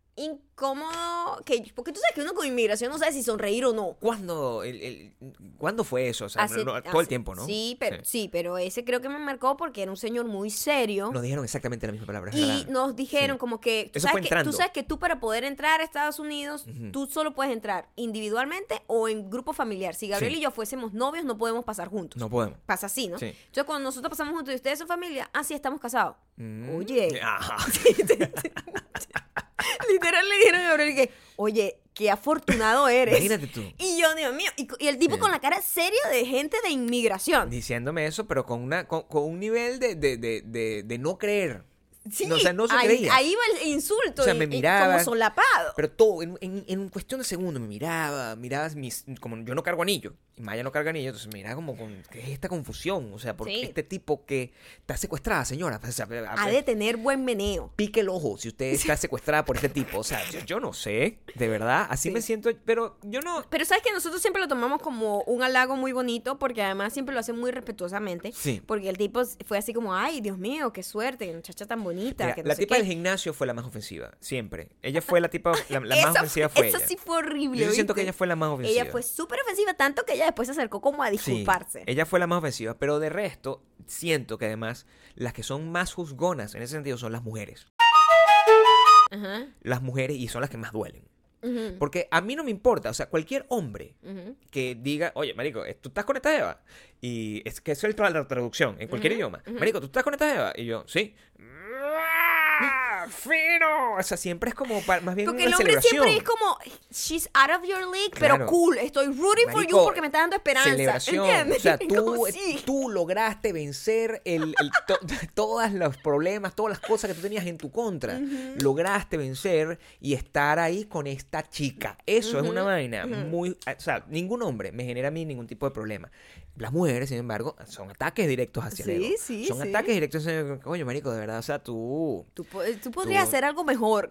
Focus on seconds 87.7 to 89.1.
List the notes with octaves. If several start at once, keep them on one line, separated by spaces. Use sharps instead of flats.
A#5
D#6
E5
G#5
A4
B5
D#6